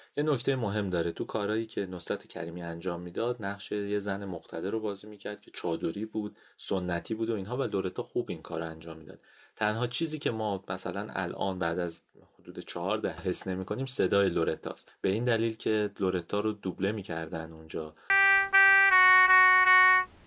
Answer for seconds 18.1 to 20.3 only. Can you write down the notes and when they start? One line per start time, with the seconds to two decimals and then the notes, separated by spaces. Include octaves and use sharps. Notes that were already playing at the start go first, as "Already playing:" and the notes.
Already playing: G4
18.53 G4
18.91 F#4
19.28 F#4
19.65 F#4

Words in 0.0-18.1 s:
یه نکته مهم داره تو کارهایی که نصرت کریمی انجام می‌داد نقش یه زن مقتدر رو بازی می‌کرد که چادری بود سنتی بود و اینها و لورتا خوب این کار انجام می‌داد. تنها چیزی که ما مثلا الان بعد از حدود چهارده حس نمی کنیم صدای لورتاست. به این دلیل که لورتا رو دوبله می‌کردن اونجا